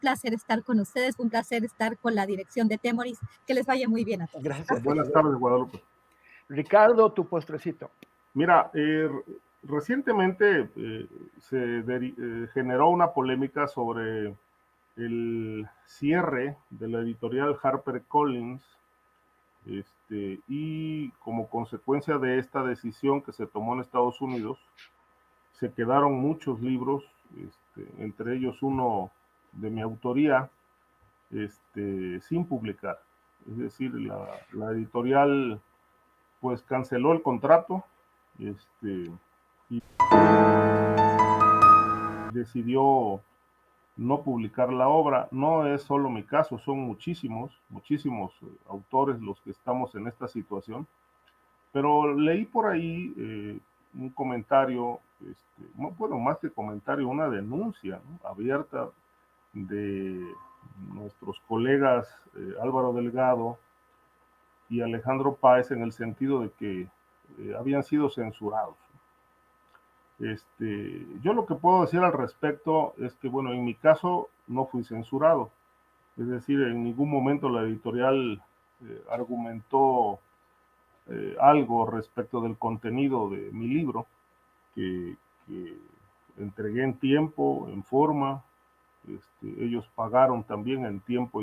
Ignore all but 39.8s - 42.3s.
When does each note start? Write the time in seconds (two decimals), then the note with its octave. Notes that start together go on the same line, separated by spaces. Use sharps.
40.00 B5
40.11 G#2 E3 A3 D#4 A5
40.97 A5
41.19 B5
41.40 D#6
41.62 D#6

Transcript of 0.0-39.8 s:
placer estar con ustedes. Fue un placer estar con la dirección de Temoris. Que les vaya muy bien a todos. Gracias. Buenas tardes, Guadalupe. Ricardo, tu postrecito. Mira, eh, recientemente eh, se eh, generó una polémica sobre el cierre de la editorial HarperCollins este, y como consecuencia de esta decisión que se tomó en Estados Unidos, se quedaron muchos libros, este, entre ellos uno de mi autoría, este, sin publicar. Es decir, la, la editorial pues canceló el contrato este, y